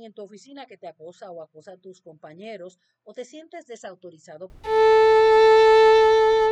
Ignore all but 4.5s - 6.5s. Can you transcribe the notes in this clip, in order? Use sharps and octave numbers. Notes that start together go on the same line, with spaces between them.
A4